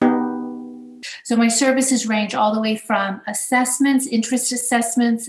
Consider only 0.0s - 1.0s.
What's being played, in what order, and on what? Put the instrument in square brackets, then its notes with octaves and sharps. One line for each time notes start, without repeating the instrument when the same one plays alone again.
[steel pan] B3 D#4 G4